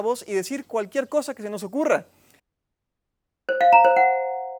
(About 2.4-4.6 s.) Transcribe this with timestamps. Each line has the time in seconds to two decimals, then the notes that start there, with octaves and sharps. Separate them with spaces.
3.49 C5
3.61 F5
3.73 A#5
3.85 C5
3.96 F#5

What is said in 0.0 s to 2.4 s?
voz y decir cualquier cosa que se nos ocurra.